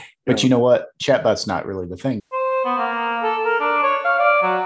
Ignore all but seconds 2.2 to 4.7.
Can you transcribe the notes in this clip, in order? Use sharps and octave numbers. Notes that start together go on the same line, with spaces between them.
C5
B3
A#3
A4
A#4
D4
C#5
F5
D5
F#3